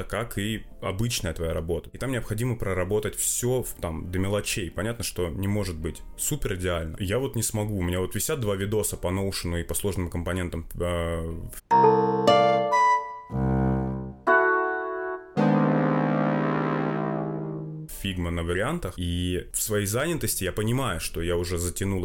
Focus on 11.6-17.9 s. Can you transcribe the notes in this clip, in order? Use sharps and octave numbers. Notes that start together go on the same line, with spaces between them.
C2 A#5
A4 A5
D5 F5
B5
C2
E4 F#4 A4 F#5
C2 D#3 G#3 B3 D4 C5